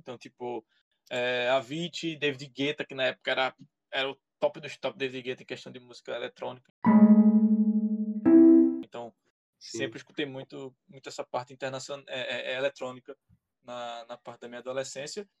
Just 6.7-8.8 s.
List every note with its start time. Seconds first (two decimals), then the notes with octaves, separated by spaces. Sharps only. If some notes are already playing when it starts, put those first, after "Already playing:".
6.85 G#3 A3 B5
8.26 C4 E4